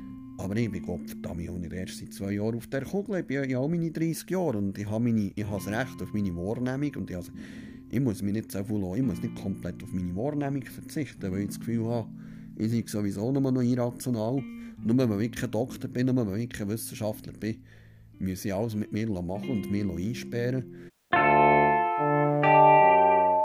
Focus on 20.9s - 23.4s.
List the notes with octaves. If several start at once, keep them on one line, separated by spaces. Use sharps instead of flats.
D2 F4 A4
D3
G4 D#5 A5
F#2